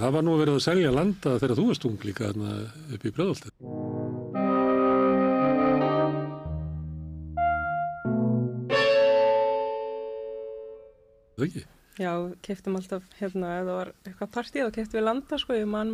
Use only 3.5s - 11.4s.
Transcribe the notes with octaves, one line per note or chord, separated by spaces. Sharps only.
G#2 B2 D#3
G3 C4 D#5
D3
D#4 G4
D#2
F5
B2 A3
C4 A4 C#5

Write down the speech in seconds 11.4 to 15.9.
það ekki? Já, keftum alltaf hérna, ef það var eitthvað partíð og keftum við landa sko, ég mann